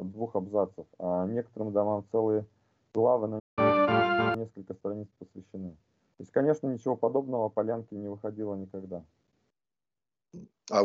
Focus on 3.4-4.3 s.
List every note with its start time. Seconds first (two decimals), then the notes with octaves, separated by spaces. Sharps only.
3.58 A2 G3 D4 D5
3.87 A2 G3 F4 F5
4.18 A2 G3